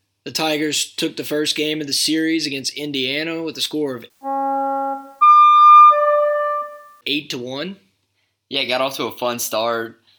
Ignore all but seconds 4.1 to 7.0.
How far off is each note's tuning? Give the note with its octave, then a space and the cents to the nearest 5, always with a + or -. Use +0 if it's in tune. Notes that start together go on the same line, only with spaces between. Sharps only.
C#4 -25
D6 +40
D5 +10